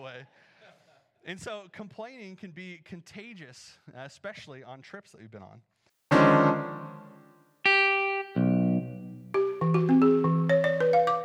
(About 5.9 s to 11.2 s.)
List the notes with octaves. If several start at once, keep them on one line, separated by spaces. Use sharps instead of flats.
D3 D#3 F3 G#3 C#4 D4
G4
B1
G4
E3
F#4
C4
G#4
E3
C#5
D5
B4
F5
D6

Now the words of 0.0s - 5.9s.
way. And so complaining can be contagious, especially on trips that we've been on.